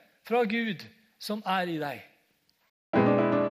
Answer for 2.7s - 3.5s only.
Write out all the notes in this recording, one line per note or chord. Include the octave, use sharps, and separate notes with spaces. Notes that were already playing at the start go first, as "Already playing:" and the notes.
B2 G#3 C4 E4
D4
E4
D4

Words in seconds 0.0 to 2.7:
fra Gud som er i deg.